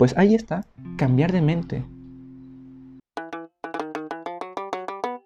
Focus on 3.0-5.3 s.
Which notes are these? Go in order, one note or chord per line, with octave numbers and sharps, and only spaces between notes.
E3
E3
E3
E3
D#3
D#3
E3
F3
F#3
G3
F#3
G3
B3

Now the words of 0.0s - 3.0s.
Pues ahí está, cambiar de mente.